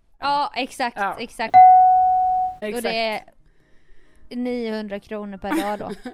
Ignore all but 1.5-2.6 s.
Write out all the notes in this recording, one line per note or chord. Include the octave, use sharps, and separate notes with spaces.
F#5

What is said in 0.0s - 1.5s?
Ja, exakt, Ja, exakt.